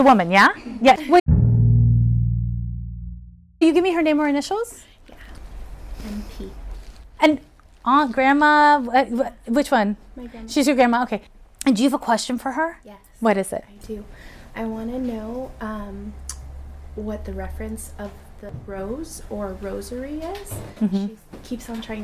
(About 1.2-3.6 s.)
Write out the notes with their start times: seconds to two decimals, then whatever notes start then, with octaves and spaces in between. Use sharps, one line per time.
1.28 A#1 D#2